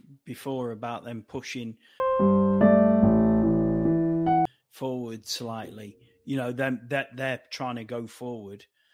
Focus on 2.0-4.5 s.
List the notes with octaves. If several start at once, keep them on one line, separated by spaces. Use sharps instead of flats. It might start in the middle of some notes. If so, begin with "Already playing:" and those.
Already playing: C5
G2
A3 D5
A1
E3
E3
F#5